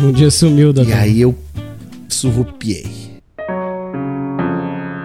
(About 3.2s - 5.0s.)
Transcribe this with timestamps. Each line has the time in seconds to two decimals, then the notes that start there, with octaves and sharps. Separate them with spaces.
3.39 D#5
3.48 F#3 C#5
3.94 C#3
4.39 F2